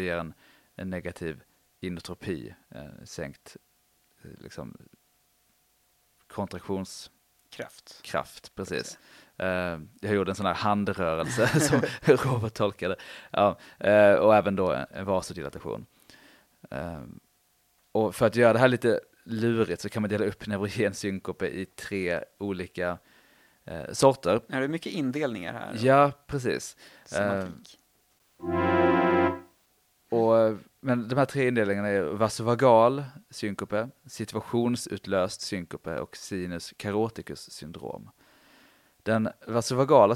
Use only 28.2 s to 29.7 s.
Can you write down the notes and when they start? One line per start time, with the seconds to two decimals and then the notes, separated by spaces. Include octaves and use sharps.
28.42 F#2 F3 C4 E4 F4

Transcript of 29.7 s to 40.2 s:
Och, men de här tre indelningarna är vasovagal synkope, situationsutlöst synkope och sinus caroticus syndrom. Den vasovagala